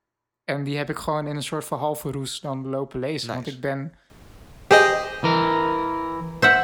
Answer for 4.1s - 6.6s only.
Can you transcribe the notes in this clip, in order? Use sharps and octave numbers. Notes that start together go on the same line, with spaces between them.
G4 G#4 C5 D#5
E3 A#4
C5 E5 F#5